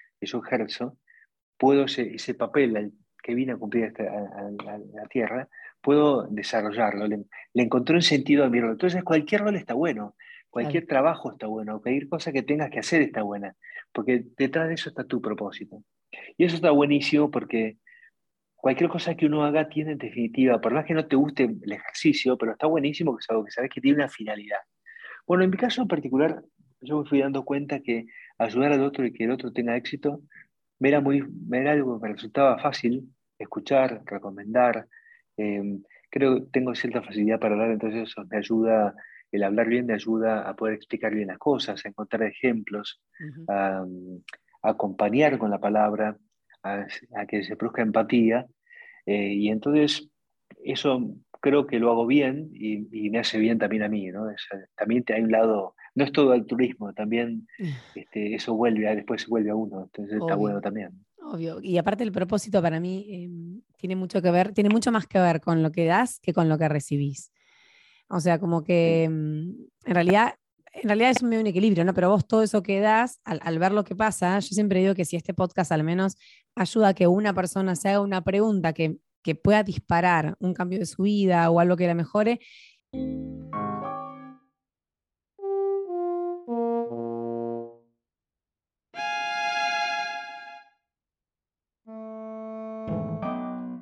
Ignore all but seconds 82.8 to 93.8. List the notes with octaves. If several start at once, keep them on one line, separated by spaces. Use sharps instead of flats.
D2 D#3 A3 C4
C2 G#2 C#6
C#5 G5 D6
G4
F4
A#3
A#2
F5 G#5
A3
E1 G#2 D#3 E3
F#3 B3 D#5 G5 D6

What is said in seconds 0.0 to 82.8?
que yo ejerzo, puedo ese, papel que vine a cumplir a, la Tierra, puedo desarrollarlo. Le, encontré un sentido a mi rol. Entonces cualquier rol está bueno, cualquier trabajo está bueno, cualquier cosa que tengas que hacer está buena, porque detrás de eso está tu propósito. Y eso está buenísimo porque cualquier cosa que uno haga tiene en definitiva, por más que no te guste el ejercicio, pero está buenísimo que es algo que sabes que tiene una finalidad. Bueno, en mi caso en particular, yo me fui dando cuenta que ayudar al otro y que el otro tenga éxito me era, muy, me era algo que me resultaba fácil escuchar, recomendar. Em, creo que tengo cierta facilidad para hablar, entonces eso me ayuda, el hablar bien me ayuda a poder explicar bien las cosas, a encontrar ejemplos, a, acompañar con la palabra, a, que se produzca empatía. Eh, y entonces eso creo que lo hago bien y, me hace bien también a mí, ¿no? también hay un lado, no es todo altruismo, también este, eso vuelve, después se vuelve a uno, entonces está bueno también. Obvio, y aparte el propósito para mí em, tiene mucho que ver, tiene mucho más que ver con lo que das que con lo que recibís. O sea, como que em, en realidad en realidad es medio un equilibrio, ¿no? Pero vos todo eso que das, al, ver lo que pasa, yo siempre digo que si este podcast al menos ayuda a que una persona se haga una pregunta que, pueda disparar un cambio de su vida o algo que la mejore,